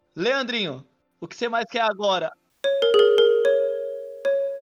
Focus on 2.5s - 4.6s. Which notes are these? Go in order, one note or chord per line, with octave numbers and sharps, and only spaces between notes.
C#5
A#4
G#4
A#4
A#4
C#5
C#5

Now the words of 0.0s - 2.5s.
Leandrinho, o que você mais quer agora?